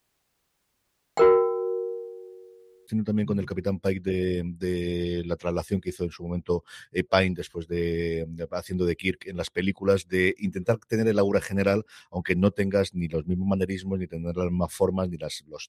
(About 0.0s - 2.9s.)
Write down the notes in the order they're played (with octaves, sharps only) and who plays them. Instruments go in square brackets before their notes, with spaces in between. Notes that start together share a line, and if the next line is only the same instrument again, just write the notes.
[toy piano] F#4 A#4 G5